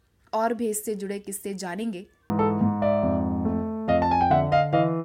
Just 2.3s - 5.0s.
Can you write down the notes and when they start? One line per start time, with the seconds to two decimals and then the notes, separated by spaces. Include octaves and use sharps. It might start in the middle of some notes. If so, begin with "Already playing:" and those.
Already playing: G#2 E3
2.39 A4
2.61 G#2
2.82 D5 E5
3.03 F2
3.45 A3
3.88 F2 D#5 F5
4.02 A5
4.11 G#5
4.21 G5
4.30 D3 E5 F#5
4.52 D#5 F5
4.73 E3 D#5 F5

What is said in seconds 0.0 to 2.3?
और भी इससे जुड़े किस्से जानेंगे